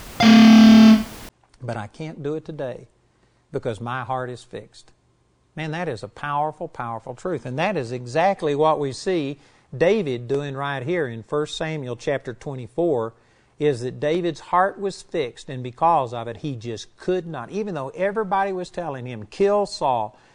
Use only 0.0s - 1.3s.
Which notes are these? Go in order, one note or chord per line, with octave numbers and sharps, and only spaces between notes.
A3 F5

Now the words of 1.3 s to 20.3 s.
But I can't do it today because my heart is fixed. Man, that is a powerful, powerful truth. And that is exactly what we see David doing right here in 1 Samuel chapter 24 is that David's heart was fixed and because of it he just could not. Even though everybody was telling him kill Saul